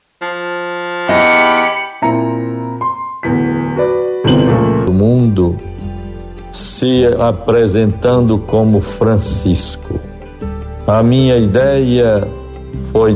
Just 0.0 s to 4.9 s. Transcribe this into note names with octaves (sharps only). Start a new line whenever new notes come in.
F3
E2 G4 D#5 B5 C#7
A#2 C4 E4 A#5 C#7
C6
D1 E2 B6
F#4 B4 D5
G1 E2 C3 C5 F#7
C#2 A#2 F3 A3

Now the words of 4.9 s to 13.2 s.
o mundo, se apresentando como Francisco. A minha ideia foi